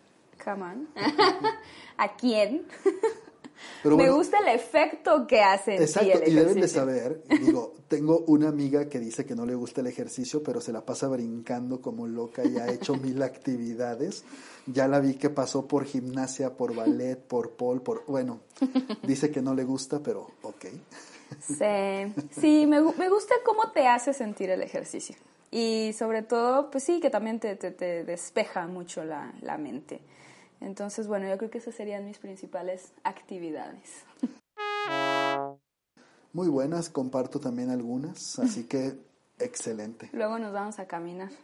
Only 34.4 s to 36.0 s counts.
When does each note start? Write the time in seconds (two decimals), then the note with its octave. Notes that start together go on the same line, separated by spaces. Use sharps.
34.59 G#4
34.88 C#3 E4